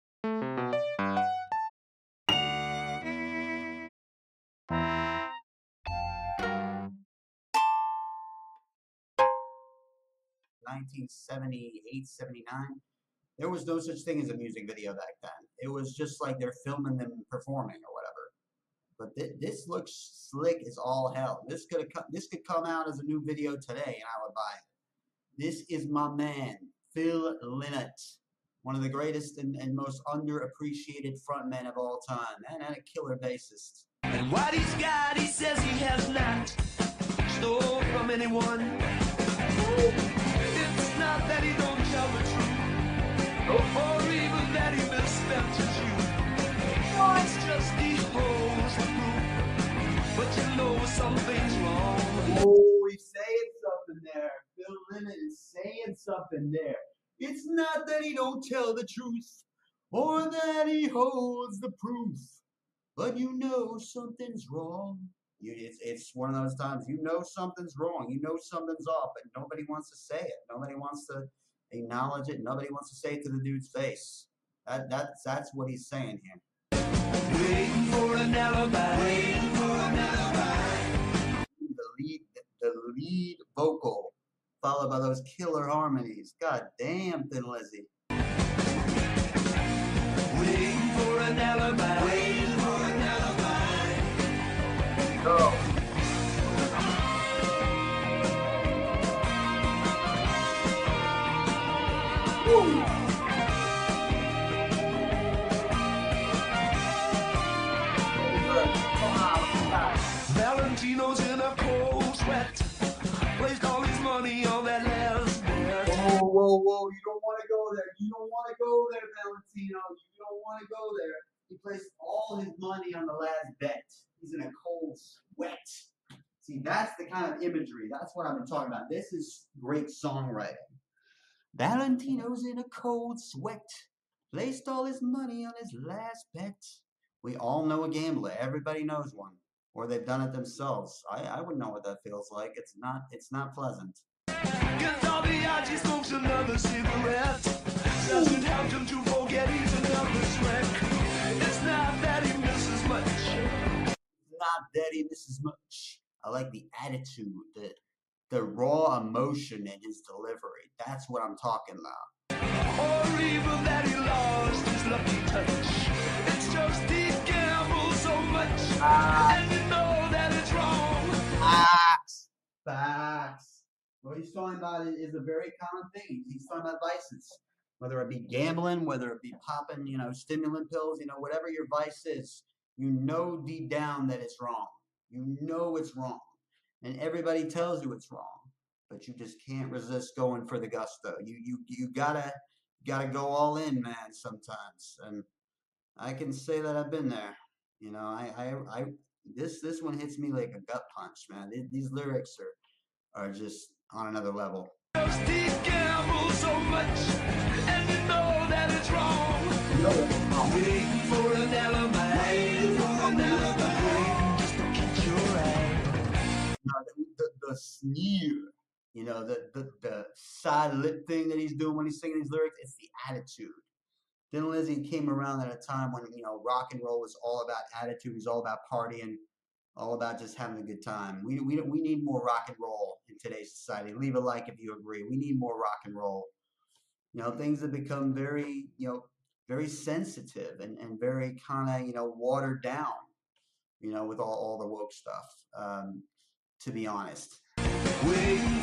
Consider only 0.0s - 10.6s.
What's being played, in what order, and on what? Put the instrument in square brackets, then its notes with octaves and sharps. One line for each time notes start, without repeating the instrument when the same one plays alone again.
[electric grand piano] A3
C3
B2
D5
G2
F#5
A5
[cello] D2 F#5 [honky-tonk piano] F7
[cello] E2 E4
[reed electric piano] E2 [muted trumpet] C4 [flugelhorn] E4 [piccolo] A#5
[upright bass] F#1 F2 [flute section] F5 G5 [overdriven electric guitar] A5
[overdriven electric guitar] G2 [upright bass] F#3 G3 [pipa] F#4 A#4
[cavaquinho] A5 C6 D6
[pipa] C5 G#5 A#5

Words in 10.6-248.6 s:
1978, 79. There was no such thing as a music video back then. It was just like they're filming them performing or whatever. But th this looks slick as all hell. This could this could come out as a new video today, and I would buy it. This is my man, Phil Lynott, one of the greatest and, and most underappreciated frontmen of all time, and, and a killer bassist. And what he's got, he says he has not stole from anyone. It's not that he don't tell the truth, or even that he misspent his youth. It's just he holds the proof, but you know something's wrong. Oh, he's saying something there. Phil Lynott is saying something there. It's not that he don't tell the truth, or that he holds the proof, but you know something's wrong. You, it's, it's one of those times you know something's wrong, you know something's off, but nobody wants to say it. Nobody wants to acknowledge it. Nobody wants to say it to the dude's face. That, that's, that's what he's saying here. Waiting for an alibi. Waiting for an alibi. the lead the lead vocal followed by those killer harmonies. God damn Thin Lizzy. Waiting for an alibi. Waiting Valentino's in a cold sweat. Placed all his money on that last bet. Whoa, whoa, whoa. You don't want to go there. You don't want to go there, Valentino. You don't want to go there. He placed all his money on the last bet. He's in a cold sweat. See, that's the kind of imagery. That's what I've been talking about. This is great songwriting. Valentino's in a cold sweat. Placed all his money on his last bet. We all know a gambler. Everybody knows one. Or they've done it themselves. I, I would know what that feels like. It's not it's not pleasant. Gets all the odds, he smokes another cigarette. Doesn't help him to forget he's another wreck. It's not that he misses much. not that he misses much. I like the attitude, the the raw emotion in his delivery. That's what I'm talking about. Or even that he lost his lucky touch. It's just he gambles so much. Ah. And you know that it's wrong. Facts. Facts. What he's talking about is is a very common thing. He's talking about vices. Whether it be gambling, whether it be popping, you know, stimulant pills, you know, whatever your vice is, you know deep down that it's wrong. You know it's wrong. And everybody tells you it's wrong. But you just can't resist going for the gusto. You you you gotta gotta go all in, man, sometimes. And I can say that I've been there. You know, I I, I this this one hits me like a gut punch, man. Th- These lyrics are are just on another level. Just he gambles so sneer, you know, the, the the side lip thing that he's doing when he's singing these lyrics, it's the attitude. Thin Lizzy came around at a time when you know rock and roll was all about attitude, it was all about partying, all about just having a good time. We we we need more rock and roll in today's society. Leave a like if you agree. We need more rock and roll. You know, things have become very, you know, very sensitive and, and very kind of, you know, watered down, you know, with all, all the woke stuff, um, to be honest. Waiting